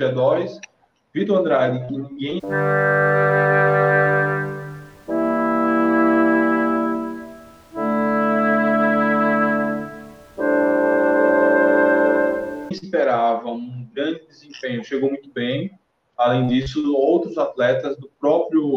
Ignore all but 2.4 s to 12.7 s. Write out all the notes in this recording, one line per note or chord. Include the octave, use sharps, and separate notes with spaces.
G2 D3 G3
E3 G3 A#3 E4
D3 A3 E4
A2 G3 D4 A4 C5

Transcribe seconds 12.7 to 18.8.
esperava um grande desempenho, chegou muito bem, Além disso, outros atletas do próprio